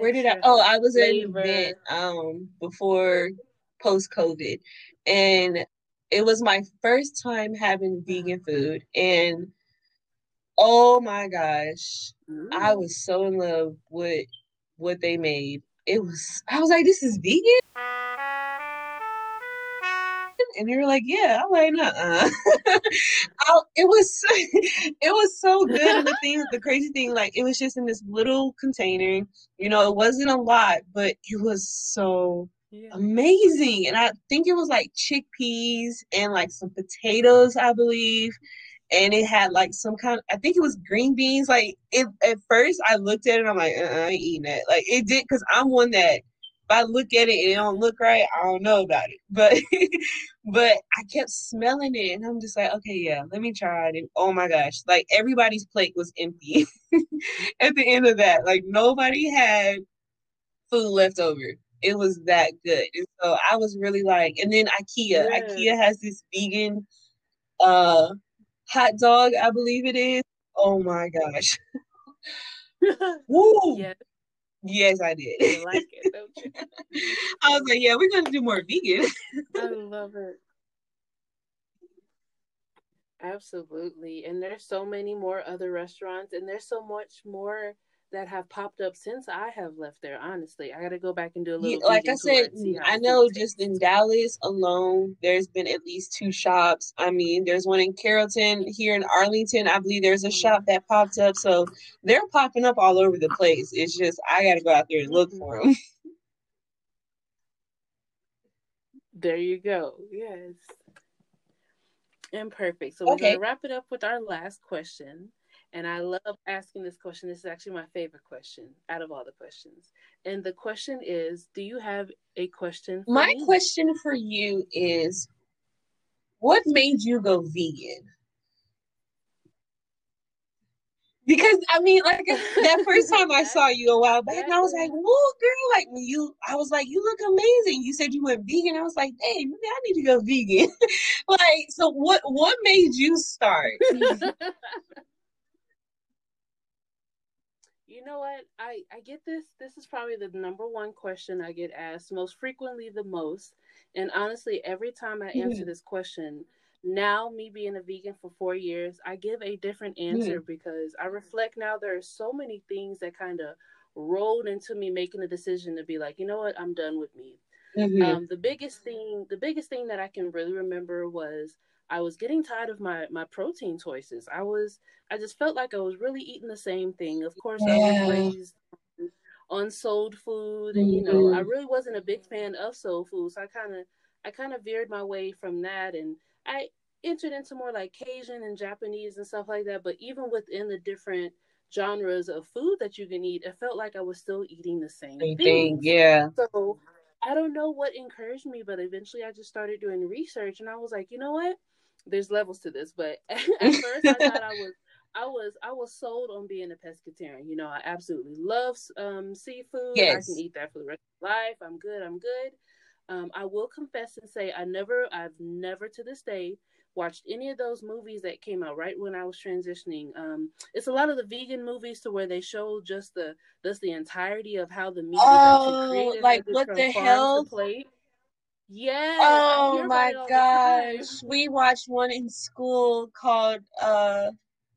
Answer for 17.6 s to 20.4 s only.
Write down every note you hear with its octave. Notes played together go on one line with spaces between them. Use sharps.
B3
C#4
D4
A4
B4
F#4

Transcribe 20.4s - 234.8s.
And they were like, yeah. I'm like, uh it was it was so good. And the thing the crazy thing, like it was just in this little container. You know, it wasn't a lot, but it was so yeah. amazing. And I think it was like chickpeas and like some potatoes, I believe. And it had like some kind of, I think it was green beans. Like it, at first I looked at it, I'm like, uh-uh, I ain't eating that. Like it did, cause I'm one that if I look at it and it don't look right, I don't know about it. But but I kept smelling it and I'm just like, okay, yeah, let me try it. And oh my gosh, like everybody's plate was empty at the end of that. Like nobody had food left over. It was that good. And so I was really like, and then IKEA. Yeah. IKEA has this vegan uh hot dog, I believe it is. Oh my gosh. Woo! Yes. Yes, I did. You like it, don't you? I was like, yeah, we're gonna do more vegan. I love it. Absolutely. And there's so many more other restaurants and there's so much more that have popped up since I have left there. Honestly, I got to go back and do a little. Yeah, like I said, I know just in Dallas alone, there's been at least two shops. I mean, there's one in Carrollton here in Arlington. I believe there's a mm-hmm. shop that popped up. So they're popping up all over the place. It's just I got to go out there and look for them. There you go. Yes. And perfect. So we're okay. going to wrap it up with our last question. And I love asking this question. This is actually my favorite question out of all the questions. And the question is Do you have a question? my me? question for you is What made you go vegan? Because I mean, like that first time I saw you a while back, and I was like, "Whoa, girl!" Like when you, I was like, "You look amazing." You said you went vegan. I was like, "Hey, maybe I need to go vegan." like, so what? What made you start? you know what? I I get this. This is probably the number one question I get asked most frequently, the most. And honestly, every time I answer mm-hmm. this question, now me being a vegan for four years i give a different answer mm. because i reflect now there are so many things that kind of rolled into me making a decision to be like you know what i'm done with meat mm-hmm. um, the biggest thing the biggest thing that i can really remember was i was getting tired of my my protein choices i was i just felt like i was really eating the same thing of course yeah. i was raised on soul food and you know i mm-hmm. really wasn't a big fan of soul food so i kind of i kind of veered my way from that and I entered into more like Cajun and Japanese and stuff like that. But even within the different genres of food that you can eat, it felt like I was still eating the same, same thing. Yeah. So I don't know what encouraged me, but eventually I just started doing research and I was like, you know what? There's levels to this, but at first I thought I was I was I was sold on being a pescatarian. You know, I absolutely love um, seafood. Yes. I can eat that for the rest of my life. I'm good. I'm good. Um, I will confess and say I never, I've never to this day watched any of those movies that came out right when I was transitioning. Um, it's a lot of the vegan movies to where they show just the just the entirety of how the meat oh, is actually created. Like what the hell? Yes. Oh my gosh. We watched one in school called uh